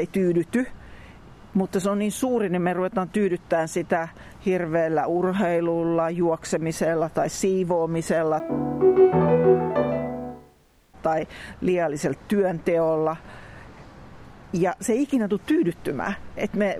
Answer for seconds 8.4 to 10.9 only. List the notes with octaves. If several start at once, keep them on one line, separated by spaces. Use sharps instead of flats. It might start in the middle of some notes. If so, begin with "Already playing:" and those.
Already playing: E4
D2 D3 B3
F#4
F#4
E2 E3 B3 A4
D5
B4
F#4
A4
E5
D2 D3 B3 D5
E5